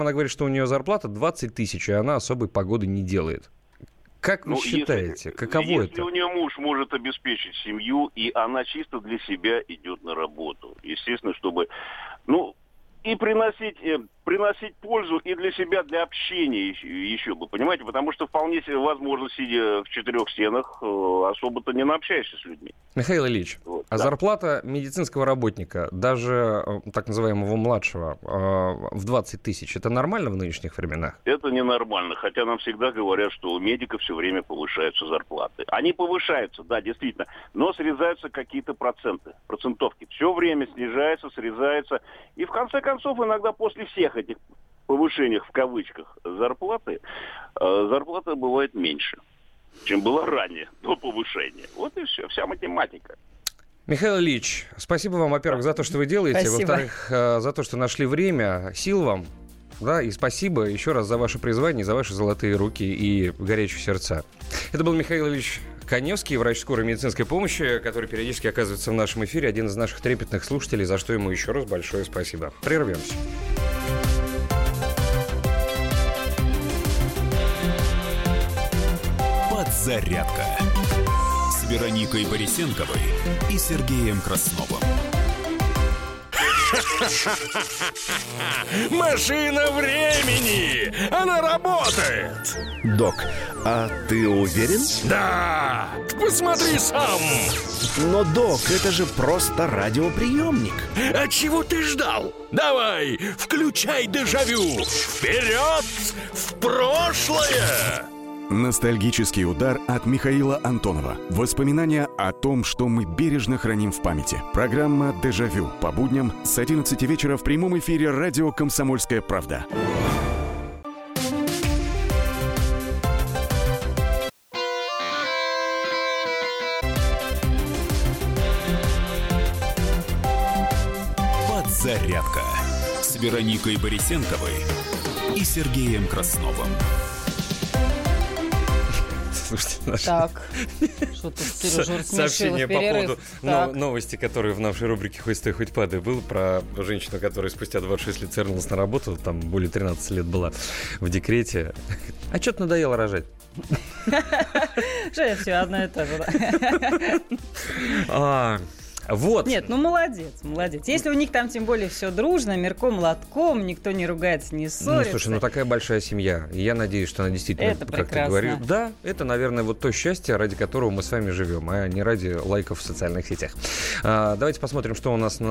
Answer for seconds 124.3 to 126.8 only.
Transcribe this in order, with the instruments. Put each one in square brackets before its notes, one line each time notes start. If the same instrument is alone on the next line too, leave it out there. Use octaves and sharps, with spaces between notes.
[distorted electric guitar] F4 [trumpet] B4
[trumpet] D5
[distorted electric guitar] C4
D4
[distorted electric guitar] E4 [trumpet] C5
[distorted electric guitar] F4
E4
[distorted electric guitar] E4 [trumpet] B4
[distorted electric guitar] F4
E4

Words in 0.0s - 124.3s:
она говорит, что у нее зарплата 20 тысяч, и она особой погоды не делает. Как вы Ну, считаете, если, каково если это? у нее муж может обеспечить семью, и она чисто для себя идет на работу, естественно, чтобы, ну, и приносить, э, приносить пользу и для себя, для общения еще, бы, понимаете? Потому что вполне себе возможно, сидя в четырех стенах, э, особо-то не наобщаешься с людьми. Михаил Ильич, Вот, а да. зарплата медицинского работника, даже э, так называемого младшего, э, в 20 тысяч, это нормально в нынешних временах? Это ненормально, хотя нам всегда говорят, что у медиков все время повышаются зарплаты. Они повышаются, да, действительно, но срезаются какие-то проценты, процентовки. Все время снижается, срезается. И в конце концов, иногда после всех этих повышениях в кавычках зарплаты, э, зарплата бывает меньше, чем была ранее, до повышения. Вот и все, вся математика. Михаил Ильич, спасибо вам, во-первых, за то, что вы делаете, Спасибо. во-вторых, э, за то, что нашли время, сил вам, да, и спасибо еще раз за ваше призвание, за ваши золотые руки и горячие сердца. Это был Михаил Ильич Коневский, врач скорой медицинской помощи, который периодически оказывается в нашем эфире, один из наших трепетных слушателей, за что ему еще раз большое спасибо. Прервемся. Подзарядка с Вероникой Борисенковой и Сергеем Красновым. Машина времени! Она работает! Док, а ты уверен? Да! Посмотри сам! Но, док, это же просто радиоприемник. А чего ты ждал? Давай, включай дежавю! Вперед! В прошлое! Ностальгический удар от Михаила Антонова. Воспоминания о том, что мы бережно храним в памяти. Программа «Дежавю» по будням с 11 вечера в прямом эфире радио «Комсомольская правда».